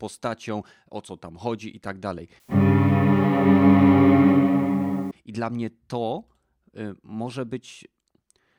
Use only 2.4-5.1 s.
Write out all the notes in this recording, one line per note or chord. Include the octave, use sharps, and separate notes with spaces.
G2 C#3